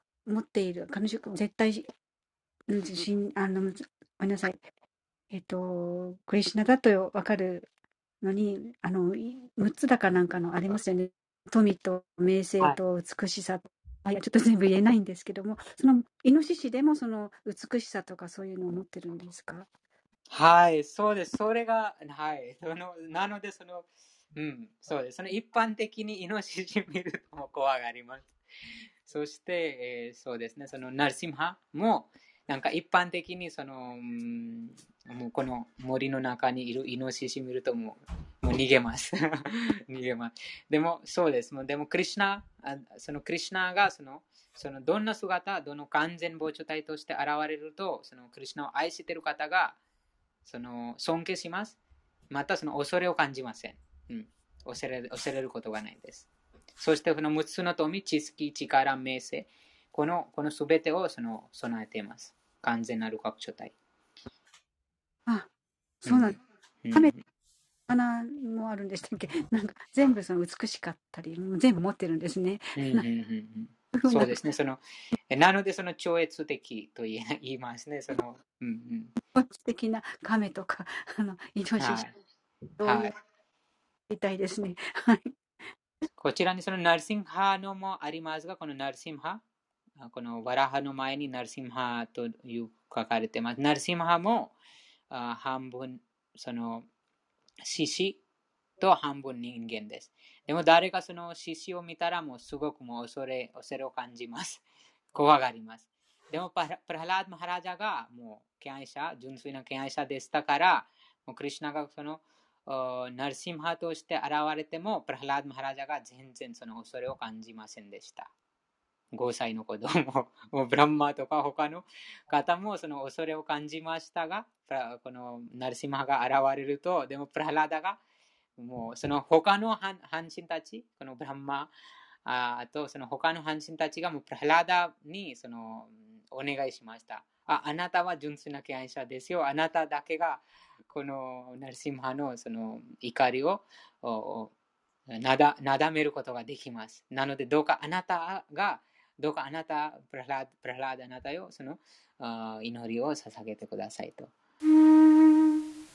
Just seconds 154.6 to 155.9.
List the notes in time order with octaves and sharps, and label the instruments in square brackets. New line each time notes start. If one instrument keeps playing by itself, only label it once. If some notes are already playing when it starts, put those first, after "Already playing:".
[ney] D#4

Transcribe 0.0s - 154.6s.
持っている、彼女、絶対、あの、ごめんなさい、えっと、クリシュナだとわかる のに、あの、6つだかなんかのありますよね。富と名声と美しさ。はい、ちょっと全部言えないんですけども、そのイノシシでもその美しさとかそういうのを持ってるんですか？はい、そうです。それが、はい。そのなので、その、うん、そうです。その一般的にイノシシ見るとも怖がります。そして、えー、そうですね、そのナルシムハも、なんか一般的にその、うん、もうこの森の中にいるイノシシ見るともうもう逃げます。逃げます。でもそうです。でもクリュナ、そのクリュナがそのそのどんな姿、どの完全膨張体として現れると、そのクリュナを愛している方がその尊敬します。またその恐れを感じません。うん、恐れ恐れることがないです。そしてこの6つの富、知識、力、名声、このこの全てをその備えています。完全なる拡張体。あ、そうなんだ。亀、花もあるんでしたっけ？なんか全部その美しかったり、全部持ってるんですね。そうですね。そのなので、その超越的と言いますね。その、うんうん。超越的な亀とか、あの、イノシシ。はい。みたいですね。はい。こちらにそのナルシンハのもありますが、このナルシンハ、このワラハの前にナルシンハという書かれてます。ナルシンハも、半分、その、獅子と半分人間です。でも誰がその獅子を見たらもうすごくもう恐れ、恐れを感じます。怖がります。でもプラハラード・マハラジャがもう敬愛者、純粋な敬愛者でしたから、もうクリュナがそのナルシンハとして現れても、プラハラード・マハラジャが全然その恐れを感じませんでした。5歳の子供 もブランマーとか他の 方もその恐れを感じましたが、このナルシマが現れると、でもプラハラダがもうその他の半身たち、このブランマーあとその他の半身たちがもうプラハラダにそのお願いしました。ああなたは純粋な敬愛者ですよ。あなただけがこのナルシムハのその怒りをなだなだめることができます。なのでどうかあなたがどうかあなた、プラハラーダあなたよ、その祈りを捧げてくださいと。